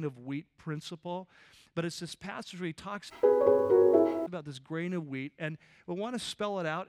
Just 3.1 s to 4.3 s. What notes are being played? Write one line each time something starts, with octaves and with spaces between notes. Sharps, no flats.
G#4 B4
C#5
G#4 B4
F#4 A#4
E4 G#4